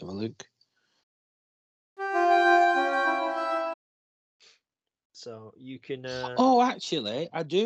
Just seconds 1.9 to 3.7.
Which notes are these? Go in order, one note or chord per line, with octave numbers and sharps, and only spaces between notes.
G4
F4
G5
F4
G5
C#4
G5
E4
E4
E5
E4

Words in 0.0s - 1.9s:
have a look.